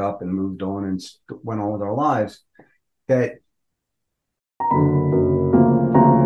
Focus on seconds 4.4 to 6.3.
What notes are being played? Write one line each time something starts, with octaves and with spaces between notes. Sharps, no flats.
A#5
F#1 F#2 D3 B5
F#1 F#2 D3
D2 C#3 F3 A#3
D2 C#3 F3 A#3 A#5